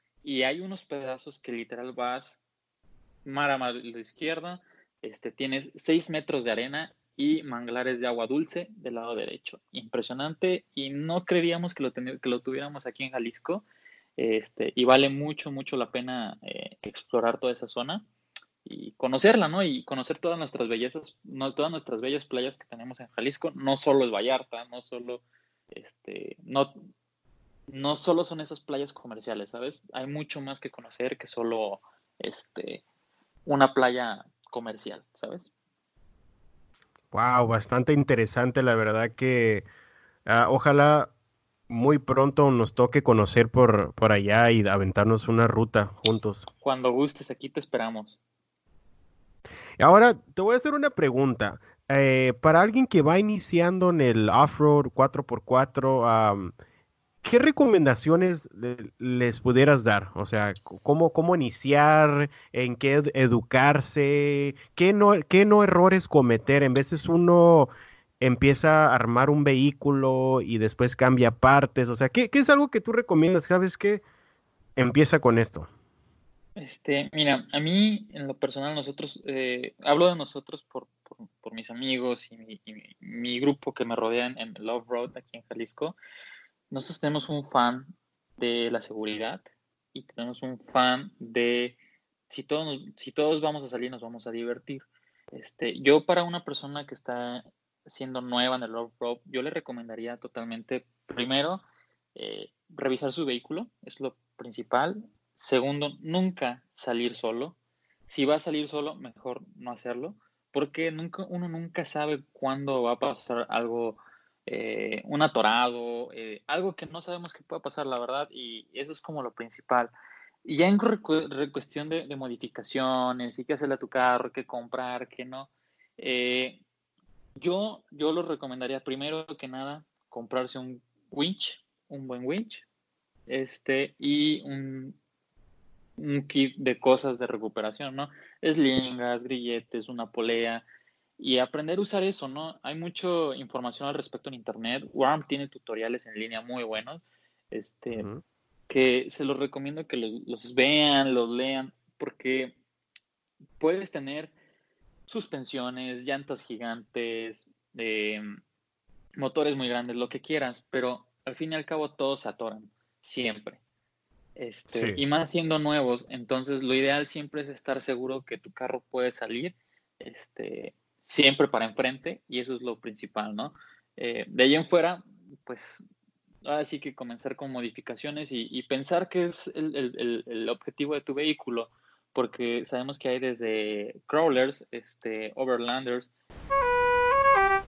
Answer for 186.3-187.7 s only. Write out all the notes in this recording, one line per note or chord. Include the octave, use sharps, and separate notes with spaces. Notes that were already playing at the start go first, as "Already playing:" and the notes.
C#5
B4
C#5
C#5
G4
G4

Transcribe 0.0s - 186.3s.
y hay unos pedazos que literal vas mar a mar la izquierda, este, tienes seis metros de arena y manglares de agua dulce del lado derecho. Impresionante y no creíamos que lo, que lo tuviéramos aquí en Jalisco. Este, y vale mucho, mucho la pena eh, explorar toda esa zona y conocerla, ¿no? Y conocer todas nuestras bellezas, no, todas nuestras bellas playas que tenemos en Jalisco. No solo es Vallarta, no solo, este, no, no solo son esas playas comerciales, ¿sabes? Hay mucho más que conocer que solo, este, una playa comercial, ¿sabes? Wow, bastante interesante, la verdad que uh, ojalá muy pronto nos toque conocer por, por allá y aventarnos una ruta juntos. Cuando gustes, aquí te esperamos. Ahora te voy a hacer una pregunta. Eh, para alguien que va iniciando en el off-road 4x4, ¿qué recomendaciones les pudieras dar? O sea, ¿cómo, cómo iniciar? ¿En qué educarse? ¿Qué no, ¿Qué no errores cometer? En veces uno empieza a armar un vehículo y después cambia partes. O sea, ¿qué, qué es algo que tú recomiendas? ¿Sabes qué? Empieza con esto. Este, mira, a mí en lo personal, nosotros, eh, hablo de nosotros por, por, mis amigos y mi, mi, grupo que me rodean en Love Road aquí en Jalisco nosotros tenemos un fan de la seguridad y tenemos un fan de si todos, si todos vamos a salir, nos vamos a divertir. Este, yo para una persona que está siendo nueva en el road rope, yo le recomendaría totalmente, primero, eh, revisar su vehículo, es lo principal. Segundo, nunca salir solo. Si va a salir solo, mejor no hacerlo, porque nunca, uno nunca sabe cuándo va a pasar algo eh, un atorado, eh, algo que no sabemos qué puede pasar, la verdad, y eso es como lo principal. Y ya en cuestión de, modificaciones y qué hacerle a tu carro, qué comprar, qué no, eh, yo, yo lo recomendaría primero que nada comprarse un winch, un buen winch, este, y un, un kit de cosas de recuperación, ¿no? Eslingas, grilletes, una polea, y aprender a usar eso, ¿no? Hay mucha información al respecto en Internet. Warm tiene tutoriales en línea muy buenos, este, que se los recomiendo que los, vean, los lean, porque puedes tener suspensiones, llantas gigantes, eh, motores muy grandes, lo que quieras, pero al fin y al cabo todos se atoran, siempre. Este, Y más siendo nuevos, entonces lo ideal siempre es estar seguro que tu carro puede salir este, siempre para enfrente y eso es lo principal, ¿no? Eh, de ahí en fuera, pues ahora sí que comenzar con modificaciones y, pensar qué es el, objetivo de tu vehículo, porque sabemos que hay desde crawlers, este, overlanders,